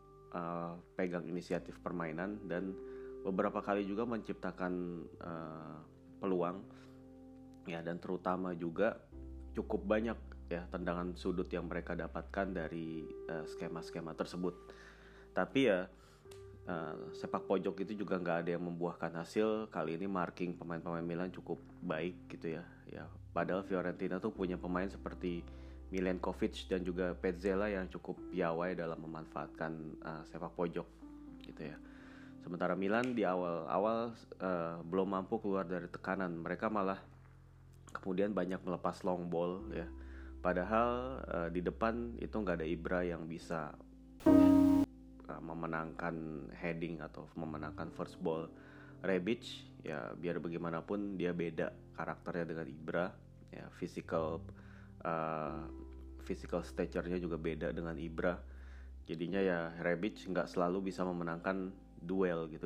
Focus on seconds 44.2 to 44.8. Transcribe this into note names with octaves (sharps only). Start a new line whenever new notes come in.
F#2 D#4